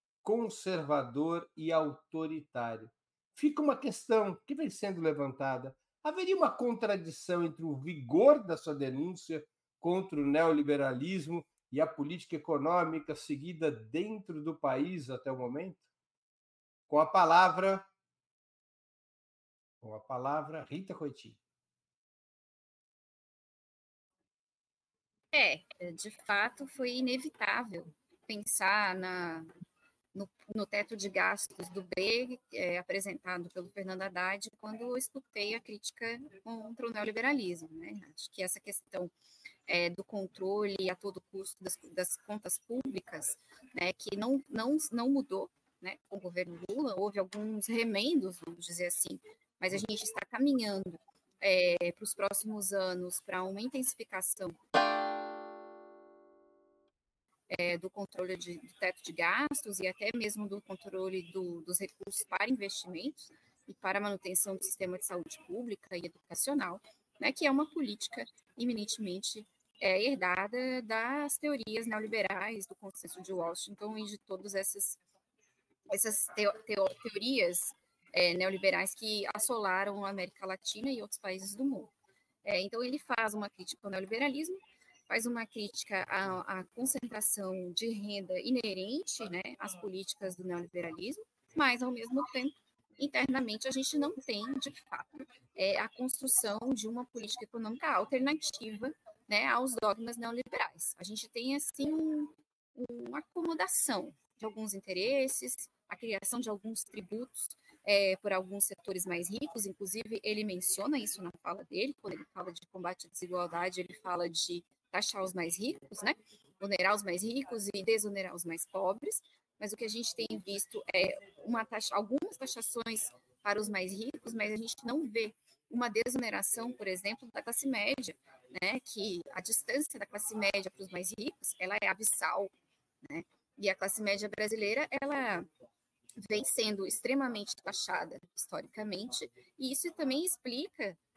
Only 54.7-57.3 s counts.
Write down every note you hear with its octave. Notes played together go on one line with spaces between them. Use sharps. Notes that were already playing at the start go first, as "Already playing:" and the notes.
A3 D4 F4 G4 G5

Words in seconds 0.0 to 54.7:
conservador e autoritário. Fica uma questão que vem sendo levantada: haveria uma contradição entre o vigor da sua denúncia contra o neoliberalismo e a política econômica seguida dentro do país até o momento? Com a palavra, com a palavra Rita Coiti. É, de fato foi inevitável pensar na, no, no, teto de gastos do B, é, apresentado pelo Fernando Haddad, quando eu escutei a crítica contra o neoliberalismo. Né? Acho que essa questão é, do controle a todo custo das, das contas públicas, né, que não, não, não mudou né, com o governo Lula, houve alguns remendos, vamos dizer assim, mas a gente está caminhando é, para os próximos anos para uma intensificação